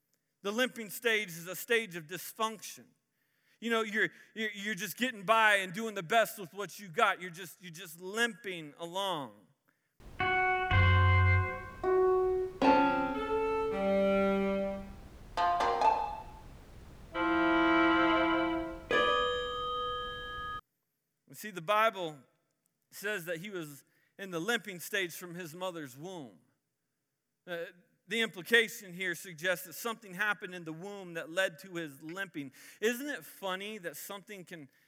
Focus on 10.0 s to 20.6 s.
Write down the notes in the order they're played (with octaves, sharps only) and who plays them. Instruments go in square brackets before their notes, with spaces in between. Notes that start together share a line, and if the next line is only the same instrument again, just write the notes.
[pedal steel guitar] F#4
[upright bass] F#2 [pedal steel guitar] F#4 C5
[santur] F#4
[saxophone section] C#3 F3 C4 [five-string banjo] C#4 A5
[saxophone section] A4
G3
[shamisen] F3
F#3 A#3 C4
G#5 A5
[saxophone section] F3 E4
[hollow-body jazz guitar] B4 D5 [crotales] D#6 G#6 G7